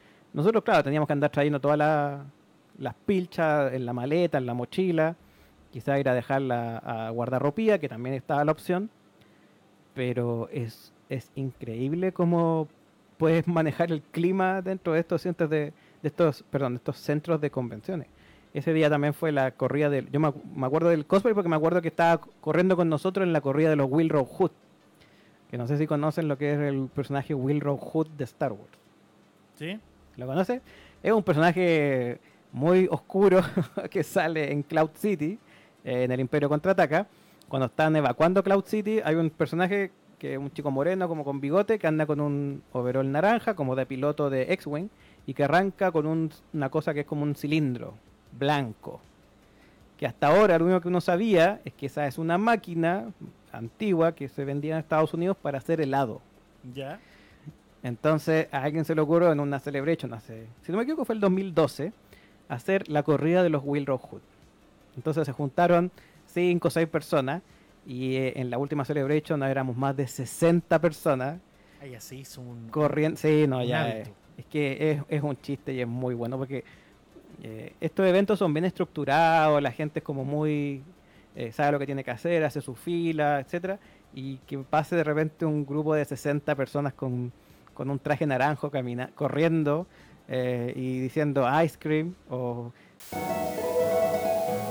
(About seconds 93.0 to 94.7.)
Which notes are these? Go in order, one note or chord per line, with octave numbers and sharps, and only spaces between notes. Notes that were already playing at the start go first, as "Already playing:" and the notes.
E2 D#3 F#3 A3 F#5
E5
D#5
A4
B4
G#2 E3 A3 E5
F#5
E5
F#5
G#5
G#5
A2 E3 G#3 F#5